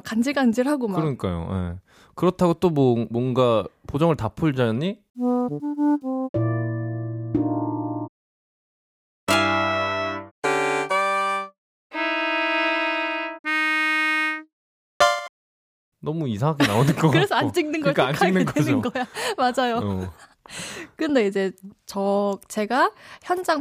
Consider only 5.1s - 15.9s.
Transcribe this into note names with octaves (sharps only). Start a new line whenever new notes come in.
B3
D3
D4
D4
C4
A#2 E4 F4 D5
D4 D#4 F4 F#4
G2 E4 D5 E5 F5 G#5
D3 C#4 G4
G3 D5
D#4 E4
D#4
D5 F5 C6